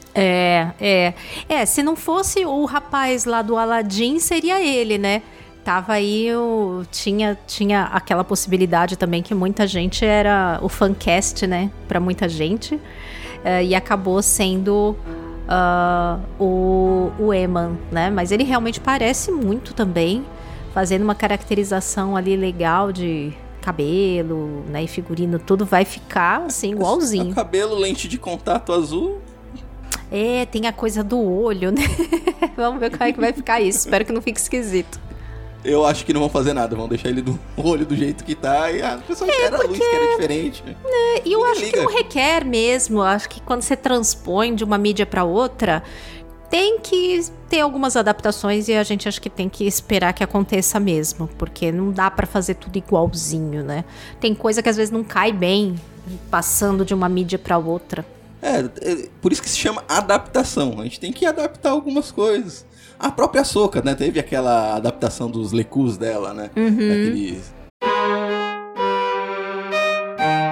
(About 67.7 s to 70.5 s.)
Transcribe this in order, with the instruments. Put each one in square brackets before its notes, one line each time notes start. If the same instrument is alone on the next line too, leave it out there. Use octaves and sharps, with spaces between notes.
[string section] G#3 [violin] B4
[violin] G#4
[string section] G3 [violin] B4
[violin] D#5
[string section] D#3 [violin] G5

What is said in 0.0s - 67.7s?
É, é. É, se não fosse o rapaz lá do Aladdin, seria ele, né? Tava aí, o, tinha, tinha aquela possibilidade também que muita gente era o fancast, né? Pra muita gente. Uh, e acabou sendo uh, o, o Eman, né? Mas ele realmente parece muito também, fazendo uma caracterização ali legal de cabelo, né? E figurino, tudo vai ficar assim, igualzinho. cabelo, lente de contato azul, é, tem a coisa do olho, né? Vamos ver como é que vai ficar isso. Espero que não fique esquisito. Eu acho que não vão fazer nada, vão deixar ele do olho do jeito que tá e a pessoa é, porque... a luz que era diferente. É, e eu acho liga. que não requer mesmo. Acho que quando você transpõe de uma mídia para outra, tem que ter algumas adaptações e a gente acha que tem que esperar que aconteça mesmo, porque não dá para fazer tudo igualzinho, né? Tem coisa que às vezes não cai bem passando de uma mídia para outra. É, é, por isso que se chama adaptação. A gente tem que adaptar algumas coisas. A própria Soca, né? Teve aquela adaptação dos lecus dela, né? Uhum. Daquele,